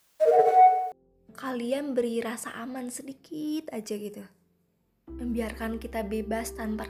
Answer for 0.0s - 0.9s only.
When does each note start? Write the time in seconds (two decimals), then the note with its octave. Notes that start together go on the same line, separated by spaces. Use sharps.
0.20 D#5
0.26 A#4
0.32 F#5
0.38 A4
0.44 F#5